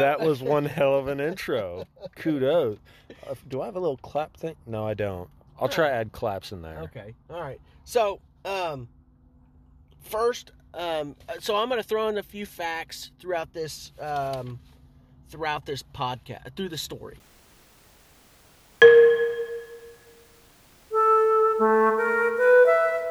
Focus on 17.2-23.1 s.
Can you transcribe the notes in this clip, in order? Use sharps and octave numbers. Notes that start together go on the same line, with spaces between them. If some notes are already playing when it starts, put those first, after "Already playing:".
A#4
A4
A3
A#4
B4
E5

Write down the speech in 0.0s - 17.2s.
that was one hell of an intro. Kudos. Uh, do I have a little clap thing? No, I don't. I'll try to add claps in there. Okay. All right. So, um, first, um, so I'm going to throw in a few facts throughout this, um, throughout this podcast, through the story.